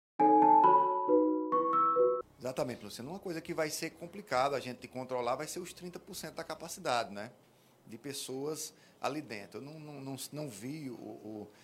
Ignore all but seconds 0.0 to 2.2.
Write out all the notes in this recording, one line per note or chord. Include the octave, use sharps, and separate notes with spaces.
D#4 A4 C#5 G#5
A5
F#4 C#5 B5
D#4 F#4 B4
E4 B4 C#6
E6
F#4 B4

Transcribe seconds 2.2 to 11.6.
Exatamente, Luciano. Uma coisa que vai ser complicado a gente controlar vai ser os 30% da capacidade, né? De pessoas ali dentro. Eu não, não, não, não vi o, o,